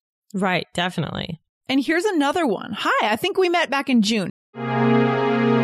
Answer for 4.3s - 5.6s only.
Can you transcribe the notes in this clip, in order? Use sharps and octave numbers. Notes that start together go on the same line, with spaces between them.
C3 A#3 G#4